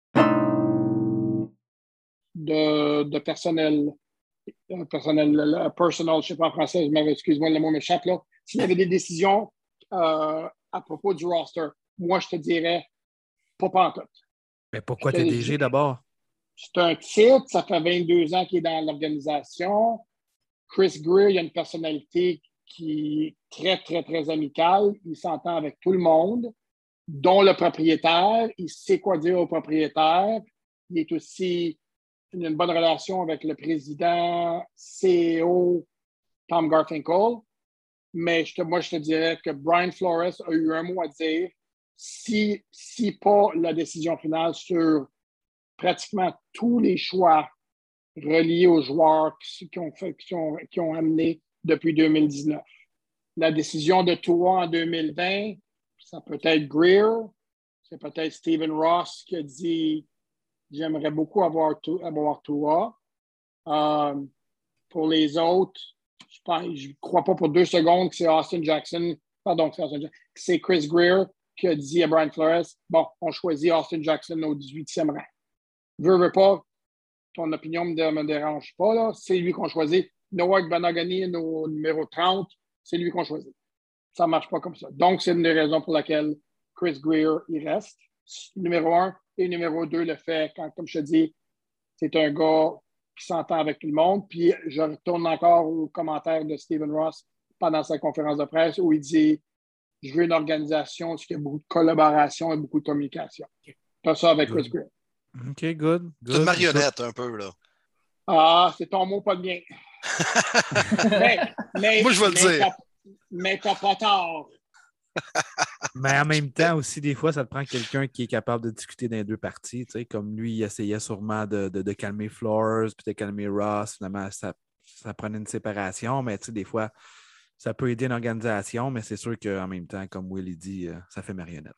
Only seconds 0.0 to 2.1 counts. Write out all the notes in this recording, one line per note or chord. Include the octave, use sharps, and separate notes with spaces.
C2 A2 D4 D#4 E5 C6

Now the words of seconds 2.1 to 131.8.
de, de personnel, euh, personnel, personal, je ne sais pas en français, excuse-moi, le mot m'échappe là. S'il y avait des décisions euh, à propos du roster. Moi, je te dirais pas tout. Mais pourquoi t'es DG d'abord? C'est un titre, ça fait 22 ans qu'il est dans l'organisation. Chris Greer, il a une personnalité qui est très, très, très amicale. Il s'entend avec tout le monde, dont le propriétaire. Il sait quoi dire au propriétaire. Il est aussi une bonne relation avec le président CEO Tom Garfinkel. Mais je te, moi, je te dirais que Brian Flores a eu un mot à dire. Si, si pas la décision finale sur pratiquement tous les choix reliés aux joueurs qui, ont, fait, qui, ont, qui ont amené depuis 2019. La décision de Tua en 2020, ça peut être Greer, c'est peut-être Stephen Ross qui a dit J'aimerais beaucoup avoir, avoir Tua. Euh, pour les autres, je ne crois pas pour deux secondes que c'est Austin Jackson, pardon, c'est Chris Greer qui a dit à Brian Flores Bon, on choisit Austin Jackson au 18e rang. Veux, veux pas, ton opinion ne me, dérange pas. C'est lui qu'on choisit. Noah Banagani, au numéro 30, c'est lui qu'on choisit. Ça ne marche pas comme ça. Donc, c'est une des raisons pour laquelle Chris Greer, il reste. Numéro un. Et numéro deux, le fait, quand, comme je te dis, c'est un gars qui s'entend avec tout le monde. Puis, je retourne encore au commentaire de Stephen Ross pendant sa conférence de presse où il dit Je veux une organisation où il y a beaucoup de collaboration et beaucoup de communication. Pas ça avec Chris Greer. OK, good. C'est une marionnette un peu, là. Ah, c'est ton mot, pas de bien. mais, Moi, je vais le dire. Mais t'as pas tort. Mais en même temps, aussi, des fois, ça te prend quelqu'un qui est capable de discuter dans les deux parties. Tu sais, comme lui, il essayait sûrement de, de, calmer Flores, puis de calmer Ross. Finalement, ça, ça prenait une séparation, mais tu sais, des fois, ça peut aider une organisation, mais c'est sûr qu'en même temps, comme Willy dit, euh, ça fait marionnette.